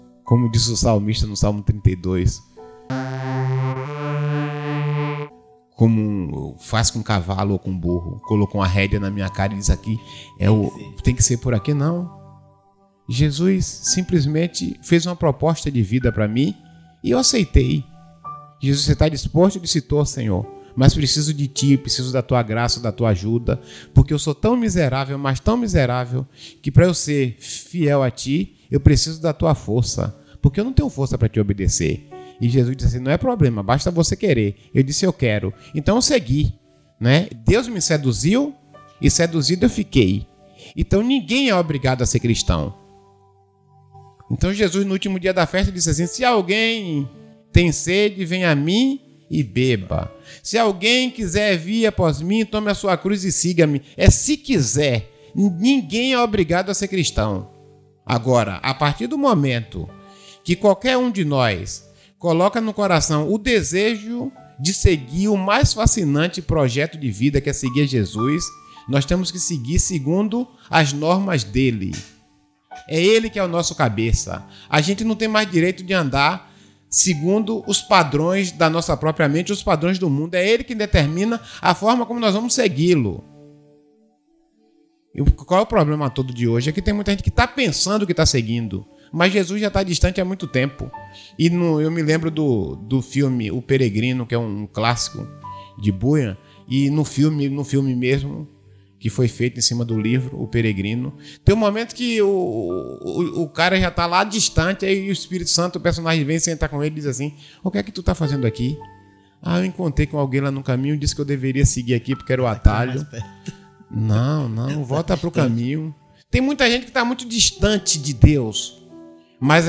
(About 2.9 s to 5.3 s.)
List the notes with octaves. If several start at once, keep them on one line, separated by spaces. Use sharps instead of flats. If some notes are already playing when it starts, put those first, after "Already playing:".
Already playing: C3
C3
D3